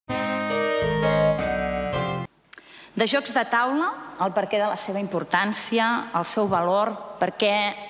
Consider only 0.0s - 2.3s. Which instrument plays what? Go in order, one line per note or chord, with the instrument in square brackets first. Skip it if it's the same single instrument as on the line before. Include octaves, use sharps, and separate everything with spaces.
[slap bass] G#2 [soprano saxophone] C4 [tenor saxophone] D#4
[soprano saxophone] A#4 [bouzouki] D5
[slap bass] G#1 [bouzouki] A3
[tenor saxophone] C#4 [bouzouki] C5 D#5
[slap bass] B1 B2 [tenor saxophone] D3 [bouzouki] D#4 [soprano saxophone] F#5
[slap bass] F1 [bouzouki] F4 G4 C5